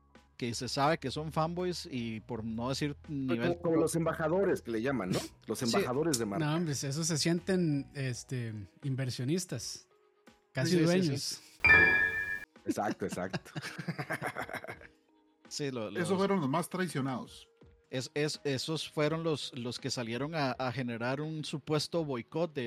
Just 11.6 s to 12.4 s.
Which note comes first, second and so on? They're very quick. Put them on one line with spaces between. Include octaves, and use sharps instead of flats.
D7 A6 G#6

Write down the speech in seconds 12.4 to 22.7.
exacto, exacto. sí, Esos fueron los más traicionados. Es, es, esos fueron los, los que salieron a, a, generar un supuesto boicot de